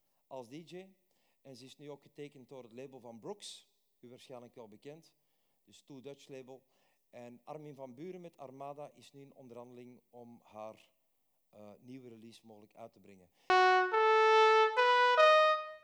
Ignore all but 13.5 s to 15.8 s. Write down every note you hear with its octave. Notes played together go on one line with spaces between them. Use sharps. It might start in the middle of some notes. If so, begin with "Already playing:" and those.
Already playing: F#4
A4
B4
D#5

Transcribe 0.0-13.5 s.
als DJ. En ze is nu ook getekend door het label van Brooks, u waarschijnlijk wel bekend. Dus Two Dutch label. En Armin van Buren met Armada is nu in onderhandeling om haar uh, nieuwe release mogelijk uit te brengen.